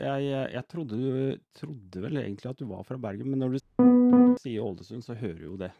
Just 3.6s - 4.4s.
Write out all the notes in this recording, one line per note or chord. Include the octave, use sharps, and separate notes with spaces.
B3
B3